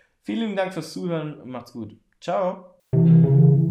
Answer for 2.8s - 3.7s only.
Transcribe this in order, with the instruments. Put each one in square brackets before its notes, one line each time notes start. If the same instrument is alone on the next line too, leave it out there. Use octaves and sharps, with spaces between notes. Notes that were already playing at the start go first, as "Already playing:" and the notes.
[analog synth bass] C3 [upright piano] E3
[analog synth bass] C#3 [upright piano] E3
[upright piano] E3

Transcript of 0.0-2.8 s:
Vielen lieben Dank fürs Zuhören, macht's gut. Ciao.